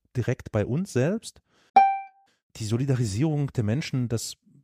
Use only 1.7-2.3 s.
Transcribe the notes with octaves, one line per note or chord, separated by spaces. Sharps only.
G5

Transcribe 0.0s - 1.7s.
direkt bei uns selbst